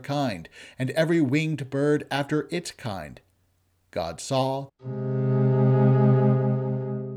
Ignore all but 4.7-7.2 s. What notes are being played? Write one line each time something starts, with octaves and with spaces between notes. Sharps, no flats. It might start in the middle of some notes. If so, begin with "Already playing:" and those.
C3 G#3